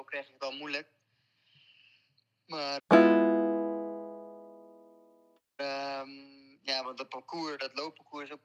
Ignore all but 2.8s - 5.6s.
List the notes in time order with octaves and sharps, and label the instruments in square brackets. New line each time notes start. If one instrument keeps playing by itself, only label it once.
[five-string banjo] G#3 B3 E4 F4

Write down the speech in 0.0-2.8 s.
kreeg ik het wel moeilijk. Maar